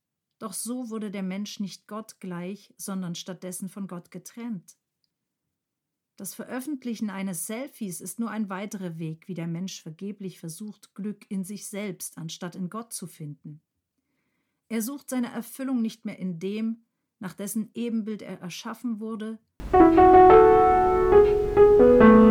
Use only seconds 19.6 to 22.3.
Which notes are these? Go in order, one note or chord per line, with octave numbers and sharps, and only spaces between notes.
F#4
E4
F#4
F#4
A4
G#4
G#4
B3
A3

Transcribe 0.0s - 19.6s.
Doch so wurde der Mensch nicht Gott gleich, sondern stattdessen von Gott getrennt. Das Veröffentlichen eines Selfies ist nur ein weiterer Weg, wie der Mensch vergeblich versucht, Glück in sich selbst anstatt in Gott zu finden. Er sucht seine Erfüllung nicht mehr in dem, nach dessen Ebenbild er erschaffen wurde,